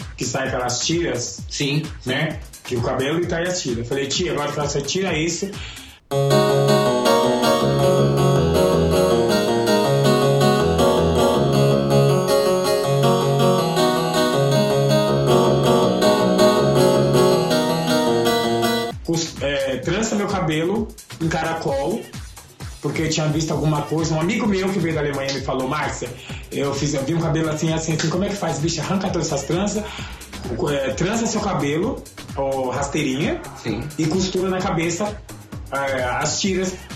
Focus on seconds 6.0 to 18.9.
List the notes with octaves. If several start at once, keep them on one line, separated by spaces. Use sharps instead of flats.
C#3
G#3 D#4 F#4
C#3
G#3 D#4 F#4
B2
A#3 D#4 A#4 C#5
B2
A#3 D#4 A#4 C#5
C#2
C#3 F#3
C#2
C#3 F#3
E2
D#3 F#3 C#4
E2
D#3 F#3 C#4
A#2
G#3 D#4 A#4
A#2
G#3 D#4 A#4
C#3
G#3 B3 F#4
C#3
G#3 B3 F#4
E2
B2 A#3 C#4
E2
B2 A#3 C#4
C#2
C#3 G#3
C#2
C#3 G#3
F#3
C#4 G#4 D#5
F#3
C#4 G#4 D#5
C#3
F#3 A#3
C#3
F#3 A#3
E3
B3 D#4 F#4
E3
B3 D#4 F#4
C#3
G#3 D#4
C#3
G#3 D#4
C#2
B2 F#3 A#3
C#2
B2 F#3 A#3
B1
B2 G#3 D#4 F#4
B1
B2 G#3 D#4 F#4
C#2
B2 F#3 C#4 G#4
C#2
B2 F#3 C#4 G#4
E3
B3 D#4 A#4
E3
B3 D#4 A#4
A#2
A#3 E4 B4
A#2
A#3 E4 B4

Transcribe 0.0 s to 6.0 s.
que sai aquelas tiras, Sim. né? Que o cabelo e tá as tiras. Falei, tia, agora você tira isso,